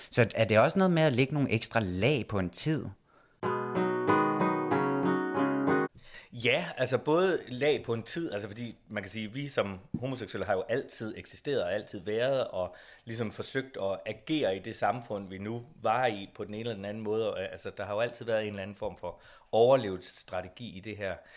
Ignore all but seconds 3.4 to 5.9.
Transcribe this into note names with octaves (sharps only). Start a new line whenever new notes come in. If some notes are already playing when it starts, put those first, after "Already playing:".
B2 G#3 B3
F#3 D#4 F#4
D#3 G#3 B3 F#4
F#3 B3 D#4
C#3 F#3 C#4
F#3 D#4 F#4
C#3 G#3 C#4
D#3 G#3 D#4 F#4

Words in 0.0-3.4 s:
Så er det også noget med at lægge nogle ekstra lag på en tid?